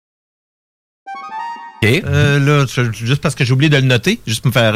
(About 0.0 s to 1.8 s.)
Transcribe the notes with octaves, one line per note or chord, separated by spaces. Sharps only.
G5
C#6
D#6
A5
A#5